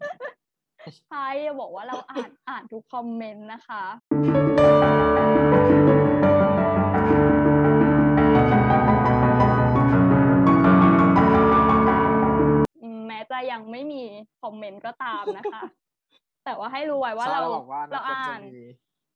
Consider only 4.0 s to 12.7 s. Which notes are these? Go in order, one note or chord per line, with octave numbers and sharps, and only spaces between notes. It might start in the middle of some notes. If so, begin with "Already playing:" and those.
D3
D3
C#5
D3
D5
D2
D2
D2
D2
D3
G2 B4
D3
D3 C#5
D3
G2 D5
G2
G2 E5
G2
D2 F#5
D3
D3
D3
D2
D3
D3
D2
B2 F#5
C#2 F#5
B2 G5
C#2 B5
B2 B5
B2
C#2 B5
B2
C#3 C#6
F#2
C#3
F#2
E3 C#6
F#2 D6
E3 C#6
F#2 C#6
D2 B5
D2 D6
D2 D6
D2 C#6
D2 B5
D2
D2
D3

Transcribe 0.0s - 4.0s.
ใช่บอกว่าเราอ่านอ่านทุกคอมเมนต์นะคะ